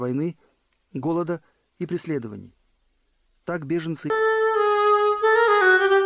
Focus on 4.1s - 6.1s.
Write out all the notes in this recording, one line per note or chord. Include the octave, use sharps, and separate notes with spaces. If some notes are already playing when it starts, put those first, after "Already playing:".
Already playing: A4
G#4
A4
A#4
G#4
F#4
G4
G4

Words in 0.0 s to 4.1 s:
войны, голода и преследований. Так беженцы